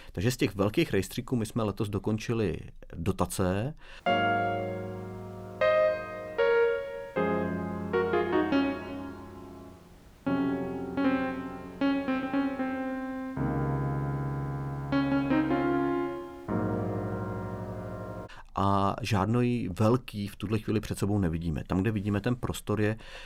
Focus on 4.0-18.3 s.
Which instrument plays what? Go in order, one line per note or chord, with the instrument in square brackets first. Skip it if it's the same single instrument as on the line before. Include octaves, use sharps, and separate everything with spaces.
[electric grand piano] G#2 F#3 A#3 C#5 F5
C5 D#5
A#4 C#5
F#2 F3 G#3 G#4 C5
F#4 A#4
F4 G#4
D#4 F#4
C#4
F2 C3 F#3 C#4
C#4
C4
C#4
C4
C4
C#4
C4
C#2 C3 D#3 A#3
C#4
C#4
C4 D#4
C#4 F4
A#1 G#2 F#3 A#3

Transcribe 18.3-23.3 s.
a žádný velký v tuhle chvíli před sebou nevidíme. Tam, kde vidíme ten prostor, je